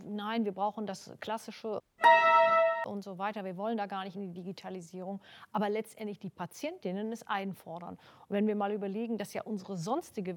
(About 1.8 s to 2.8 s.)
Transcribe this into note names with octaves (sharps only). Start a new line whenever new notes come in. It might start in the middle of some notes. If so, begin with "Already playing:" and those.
E5 A#5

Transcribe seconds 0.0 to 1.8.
nein, wir brauchen das Klassische